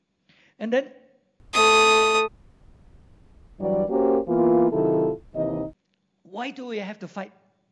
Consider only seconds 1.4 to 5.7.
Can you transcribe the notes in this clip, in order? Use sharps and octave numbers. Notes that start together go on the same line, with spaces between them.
A3 D#6
G2 E3 F#3 G3 D5
A#3 C#4 F#4 G4 A#4 C5
E3 A#3 B3 F4
C3 D#3 F#3 E4 F4 A4
D#2 C3 E3 D#4 D#5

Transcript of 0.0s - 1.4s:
And then